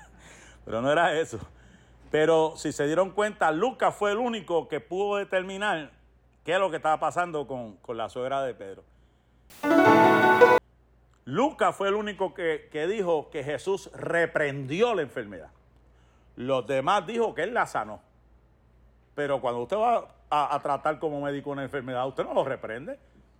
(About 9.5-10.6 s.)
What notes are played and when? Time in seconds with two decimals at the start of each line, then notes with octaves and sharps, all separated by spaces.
9.63 D4
9.70 E4
9.78 F#4
9.85 B1 A2 E3 A3 A4
10.04 F#4
10.22 F#4
10.41 B4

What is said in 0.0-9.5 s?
Pero no era eso. Pero si se dieron cuenta, Lucas fue el único que pudo determinar qué es lo que estaba pasando con, con la suegra de Pedro.